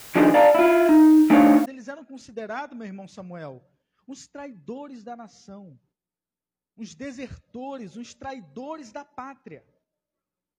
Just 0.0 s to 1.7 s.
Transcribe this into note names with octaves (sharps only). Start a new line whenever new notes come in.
D#3 F3 D4 D#4 G#4 C5
D5 F5 A5 A#5
E4 F4
D#4
A3 D4 D#4 C5 C#5 F5